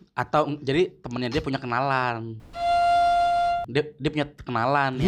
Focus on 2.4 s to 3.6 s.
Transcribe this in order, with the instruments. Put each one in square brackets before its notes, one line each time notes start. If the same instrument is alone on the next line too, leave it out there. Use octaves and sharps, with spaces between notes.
[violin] F5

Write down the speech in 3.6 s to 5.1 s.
Dia dia punya kenalan ya.